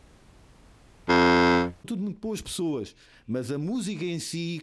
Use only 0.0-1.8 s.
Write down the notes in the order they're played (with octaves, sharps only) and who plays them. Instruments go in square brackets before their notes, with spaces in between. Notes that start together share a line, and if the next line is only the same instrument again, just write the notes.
[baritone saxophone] F2